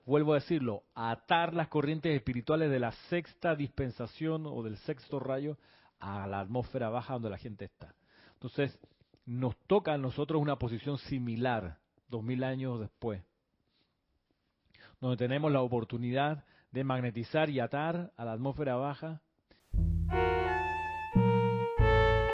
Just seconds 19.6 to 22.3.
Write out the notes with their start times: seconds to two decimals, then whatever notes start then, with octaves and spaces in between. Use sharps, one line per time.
19.74 G1 E2
20.10 F4 F#4 A#4
20.47 A5
21.15 A#2 F#3 G3 A#4
21.79 G#1 E2 A2 A4 C#5